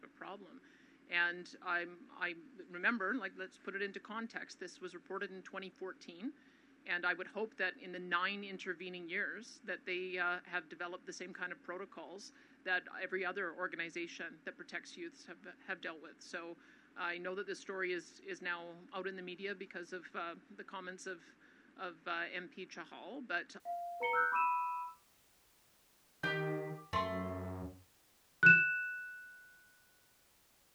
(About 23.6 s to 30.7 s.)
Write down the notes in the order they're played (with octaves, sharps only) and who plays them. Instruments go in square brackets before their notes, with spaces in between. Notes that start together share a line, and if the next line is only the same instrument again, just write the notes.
[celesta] F5
B4 A#5 C#7 G7
E6 F#6 G6
B5 D6 E6 D#7 E7
[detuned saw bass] D#3 [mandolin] G4 G6
[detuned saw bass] F#2 [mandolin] A3 C6
[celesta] F#6 E7